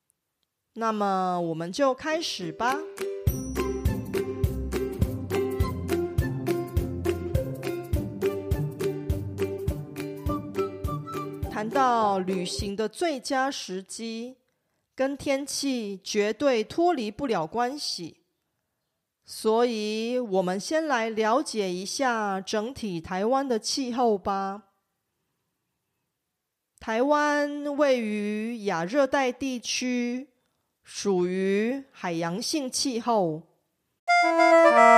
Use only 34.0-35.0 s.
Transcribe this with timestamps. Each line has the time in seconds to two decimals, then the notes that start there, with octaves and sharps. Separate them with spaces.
34.08 F5
34.23 E4
34.38 F5
34.51 E5
34.64 D5
34.70 A#3
34.76 E5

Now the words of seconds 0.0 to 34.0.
那么，我们就开始吧。到旅行的最佳时机，跟天气绝对脱离不了关系。所以，我们先来了解一下整体台湾的气候吧。台湾位于亚热带地区，属于海洋性气候，